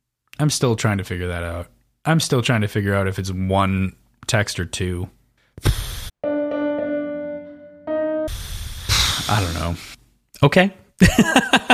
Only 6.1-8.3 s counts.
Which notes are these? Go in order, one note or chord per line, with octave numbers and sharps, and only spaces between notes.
D4
D4
D4
D#4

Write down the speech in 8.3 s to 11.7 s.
I don't know. Okay.